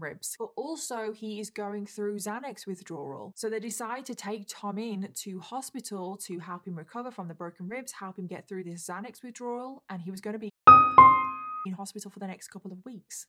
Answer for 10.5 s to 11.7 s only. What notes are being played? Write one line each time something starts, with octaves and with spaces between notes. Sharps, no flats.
D#6
C6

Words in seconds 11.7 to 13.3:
in hospital for the next couple of weeks.